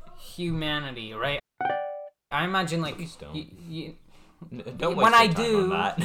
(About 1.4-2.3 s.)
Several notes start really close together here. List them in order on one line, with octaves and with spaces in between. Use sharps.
F#5 G5 D5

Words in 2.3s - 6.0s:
I imagine like Please don't. y- y- Don't when I do-